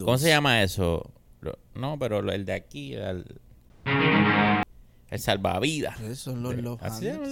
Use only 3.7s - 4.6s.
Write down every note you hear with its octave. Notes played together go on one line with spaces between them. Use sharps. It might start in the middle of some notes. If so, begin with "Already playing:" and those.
C#3
D#3
G#2
G#2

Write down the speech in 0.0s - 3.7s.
¿Cómo se llama eso? Lo- no, pero el de aquí, el,